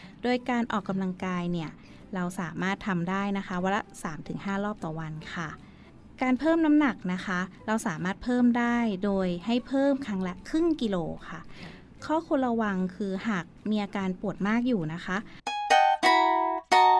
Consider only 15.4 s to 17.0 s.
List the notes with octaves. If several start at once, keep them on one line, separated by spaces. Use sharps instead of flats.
G#5
D#5 F#5 G5 A5
E4 F#4 A#5 B5
F#4 D#5 A5 A#5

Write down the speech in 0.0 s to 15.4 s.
โดยการออกกำลังกายเนี่ยเราสามารถทำได้นะคะวันละ 3-5 รอบต่อวันค่ะ การเพิ่มน้ำหนักนะคะ เราสามารถเพิ่มได้โดยให้เพิ่มครั้งละครึ่งกิโลค่ะข้อควรระวังคือหากมีอาการปวดมากอยู่นะคะ